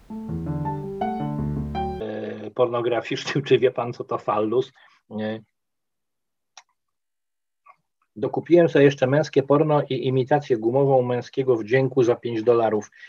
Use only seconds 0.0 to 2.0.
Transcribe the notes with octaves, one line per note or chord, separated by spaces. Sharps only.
A3
E2
D3
G3 A5
G3
A3 F#5
D3
D2
D2
F#3 G5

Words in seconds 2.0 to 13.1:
pornograficznym, czy wie pan, co to fallus? Y, Dokupiłem sobie jeszcze męskie porno i imitację gumową męskiego wdzięku za 5 dolarów.